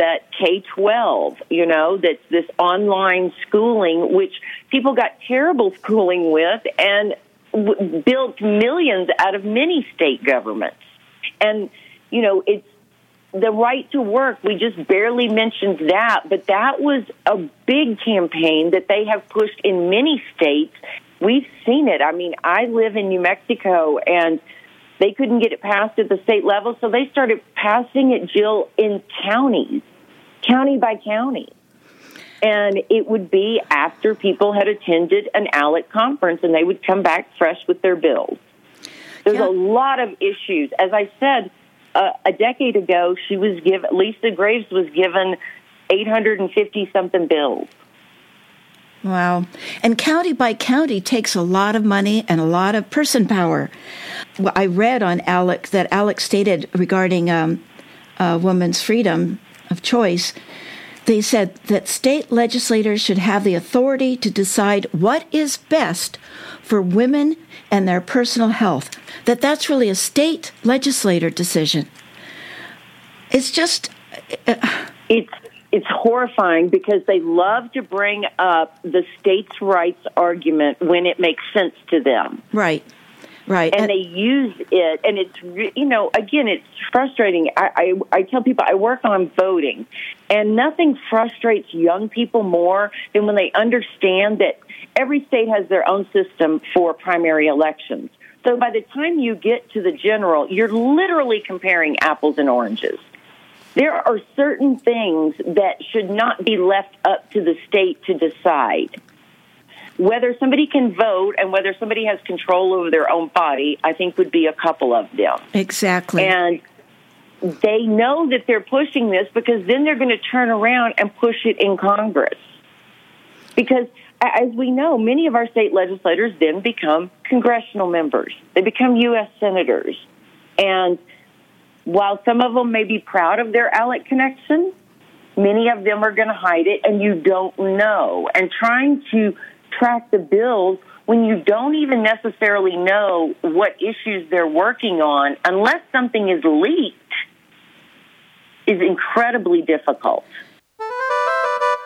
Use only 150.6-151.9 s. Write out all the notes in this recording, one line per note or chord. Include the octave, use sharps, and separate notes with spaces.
A4
B4
C5
B4 D5
C5 E5
B4 D5
B4 D5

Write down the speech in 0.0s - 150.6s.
that K 12, you know, that's this online schooling, which people got terrible schooling with and w- built millions out of many state governments. And, you know, it's the right to work. We just barely mentioned that, but that was a big campaign that they have pushed in many states. We've seen it. I mean, I live in New Mexico and they couldn't get it passed at the state level, so they started passing it, Jill, in counties, county by county. And it would be after people had attended an ALEC conference and they would come back fresh with their bills. There's yeah. a lot of issues. As I said, uh, a decade ago, she was given, Lisa Graves was given 850 something bills. Wow. And county by county takes a lot of money and a lot of person power. Well, I read on ALEC that ALEC stated regarding um, a woman's freedom of choice. They said that state legislators should have the authority to decide what is best for women and their personal health. That that's really a state legislator decision. It's just. Uh, it's it's horrifying because they love to bring up the states' rights argument when it makes sense to them. Right. Right. And, and they use it, and it's, you know, again, it's frustrating. I, I, I tell people I work on voting, and nothing frustrates young people more than when they understand that every state has their own system for primary elections. So by the time you get to the general, you're literally comparing apples and oranges there are certain things that should not be left up to the state to decide. Whether somebody can vote and whether somebody has control over their own body, I think would be a couple of them. Exactly. And they know that they're pushing this because then they're going to turn around and push it in Congress. Because as we know, many of our state legislators then become congressional members. They become U.S. senators. And while some of them may be proud of their ALEC connection, many of them are going to hide it and you don't know. And trying to track the bills when you don't even necessarily know what issues they're working on, unless something is leaked, is incredibly difficult.